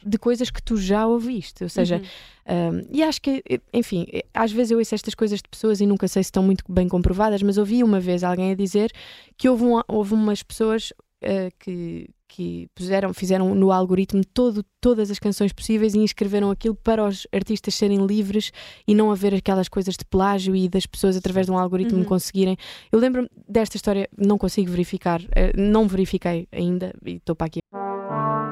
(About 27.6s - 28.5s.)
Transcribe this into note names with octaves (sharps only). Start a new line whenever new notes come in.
G3 A#3
D3 A3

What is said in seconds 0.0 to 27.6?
de coisas que tu já ouviste. Ou seja, Uhum. um, e acho que, enfim, às vezes eu ouço estas coisas de pessoas e nunca sei se estão muito bem comprovadas, mas ouvi uma vez alguém a dizer que houve, um- houve umas pessoas uh, que, que puseram, fizeram no algoritmo todo, todas as canções possíveis e inscreveram aquilo para os artistas serem livres e não haver aquelas coisas de plágio e das pessoas através de um algoritmo Uhum. conseguirem. Eu lembro-me desta história, não consigo verificar, eh, não verifiquei ainda, e estou para aqui